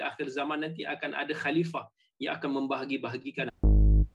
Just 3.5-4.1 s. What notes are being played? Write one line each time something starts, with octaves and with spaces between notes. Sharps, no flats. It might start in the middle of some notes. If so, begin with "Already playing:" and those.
G#1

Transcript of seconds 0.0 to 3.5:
akhir zaman nanti akan ada khalifah yang akan membahagi-bahagikan